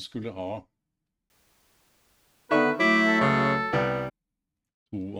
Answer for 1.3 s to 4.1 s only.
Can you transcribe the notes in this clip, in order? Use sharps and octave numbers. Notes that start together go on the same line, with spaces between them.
D3 D#3 B3 B4 E5 C#6
F#3 A3 E4 D6
A4
C#2 C#3
C2 G3 B3